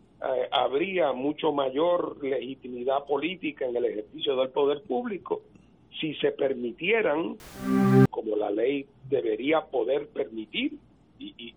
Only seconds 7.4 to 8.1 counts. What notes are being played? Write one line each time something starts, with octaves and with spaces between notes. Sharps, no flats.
C3 G3 G4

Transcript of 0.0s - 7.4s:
eh, habría mucho mayor legitimidad política en el ejercicio del poder público si se permitieran,